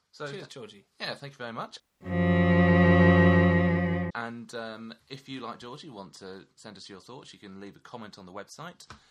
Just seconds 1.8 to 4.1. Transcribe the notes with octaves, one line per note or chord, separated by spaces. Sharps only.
F#2 F3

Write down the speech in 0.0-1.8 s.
So- Cheers, Georgie. Yeah, thank you very much.